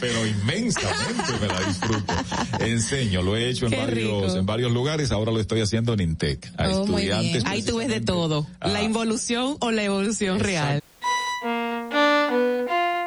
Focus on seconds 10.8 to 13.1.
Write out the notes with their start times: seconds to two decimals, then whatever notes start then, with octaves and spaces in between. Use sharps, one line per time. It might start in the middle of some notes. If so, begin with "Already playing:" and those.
11.03 B5
11.43 A#3
11.92 D4
12.30 B3
12.69 F4